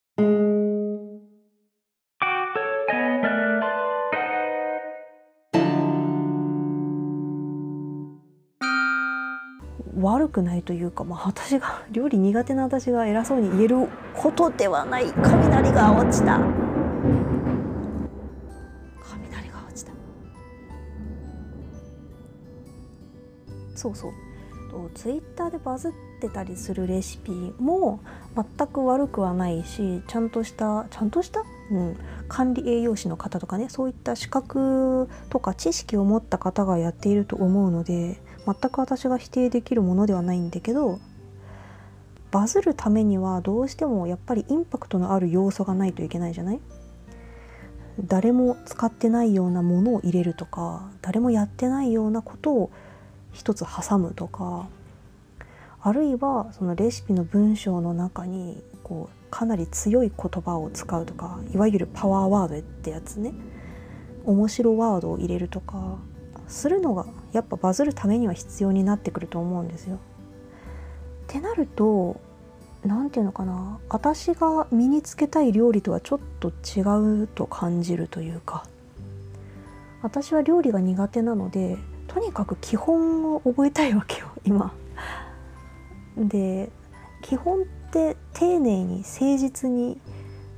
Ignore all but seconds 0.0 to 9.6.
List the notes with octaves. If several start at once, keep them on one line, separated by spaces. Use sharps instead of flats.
G#3
F#4 G5 D6
A4 C#5
B3 C#5 D#5 G#5
A3 A#4 D5 E5 F#6
B4 D5 A5 C6
D#4 B4 C5 D#5 F#5
D3 F3 F#3 E4 D#5 A5
C4 D#6 F6 G6 D7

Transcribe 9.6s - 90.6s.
悪くないというか、まあ、私が 料理苦手な私が偉そうに言えることではない。雷が落ちた。そうそう。ツイッターでバズってたりするレシピも全く悪くはないしちゃんとしたちゃんとした、うん、管理栄養士の方とかねそういった資格とか知識を持った方がやっていると思うので全く私が否定できるものではないんだけどバズるためにはどうしてもやっぱりインパクトのある要素がないといけないじゃない？誰も使ってないようなものを入れるとか誰もやってないようなことを一つ挟むとかあるいはそのレシピの文章の中にこうかなり強い言葉を使うとかいわゆるパワーワードってやつね面白ワードを入れるとかするのがやっぱバズるためには必要になってくると思うんですよ。ってなると何て言うのかな私が身につけたい料理とはちょっと違うと感じるというか私は料理が苦手なのでとにかく基本を覚えたいわけよ今。で基本って丁寧に誠実に